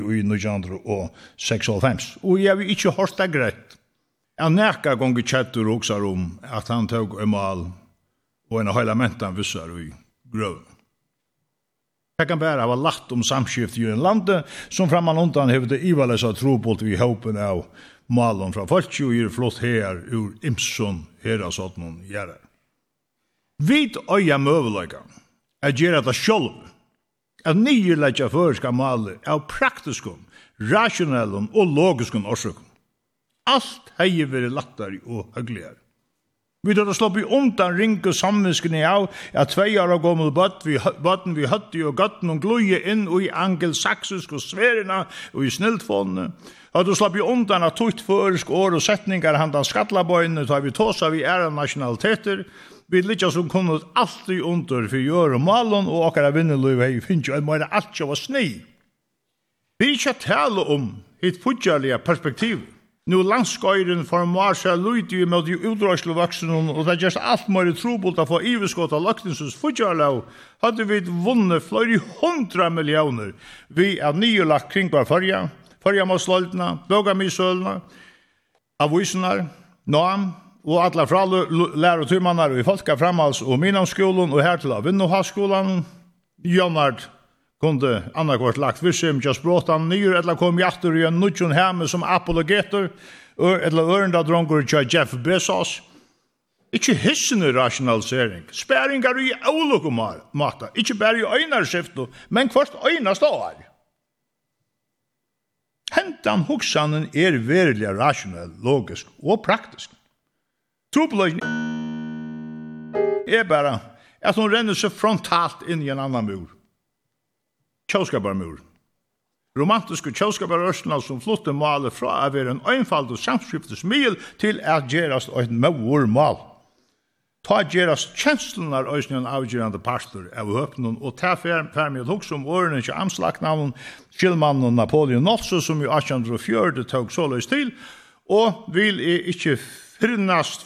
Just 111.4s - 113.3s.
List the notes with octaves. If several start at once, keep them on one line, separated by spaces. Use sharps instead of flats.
D#2 F#6
G4 G#4 D#5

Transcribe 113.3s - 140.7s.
er bara at hon renner seg frontalt inn i en annan mur. Kjøskaparmuren romantiske kjølskaparørsla som flotte maler fra å være en øynfald og samskiftesmil til å gjerast et møvor mal. Ta gjerast kjenslene er øyne en avgjørende parter av høpnen, og ta fer, fer med hukk som årene ikke anslagnavn, skilmannen Napoleon Nolse, som i 1804 tog løs til, og vil jeg ikke finnast